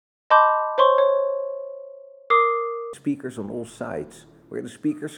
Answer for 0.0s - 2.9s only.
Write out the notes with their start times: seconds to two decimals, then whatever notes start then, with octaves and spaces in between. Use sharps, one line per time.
0.30 D#5 A5 B5 C6 D6 G6
0.78 C5 C#5 C6 C#6
0.98 C#5
2.30 A#4 D6 D#6 C7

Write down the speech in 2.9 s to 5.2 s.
speakers on all sides, where the speakers